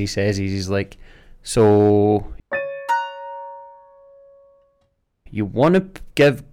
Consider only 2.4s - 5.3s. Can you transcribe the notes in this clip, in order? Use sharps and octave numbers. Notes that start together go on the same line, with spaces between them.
C#5 A6 D#7
A#5 F#6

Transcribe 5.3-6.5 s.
you want to give